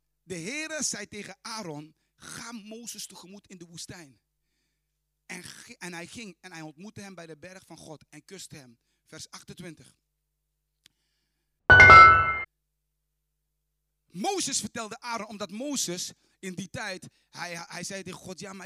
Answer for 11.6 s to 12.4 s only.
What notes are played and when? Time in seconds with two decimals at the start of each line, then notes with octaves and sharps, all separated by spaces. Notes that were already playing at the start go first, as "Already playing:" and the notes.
11.70 F#6
11.80 C7
11.90 E6